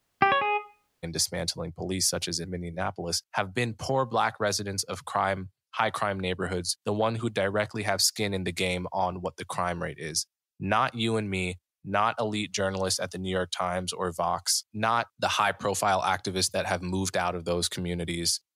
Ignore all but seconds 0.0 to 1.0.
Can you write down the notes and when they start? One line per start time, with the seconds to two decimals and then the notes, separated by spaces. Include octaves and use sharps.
0.22 G4
0.32 C#5
0.41 G#4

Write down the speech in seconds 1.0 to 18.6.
and dismantling police, such as in Minneapolis, have been poor Black residents of crime, high crime neighborhoods, the one who directly have skin in the game on what the crime rate is. Not you and me, not elite journalists at the New York Times or Vox, not the high profile activists that have moved out of those communities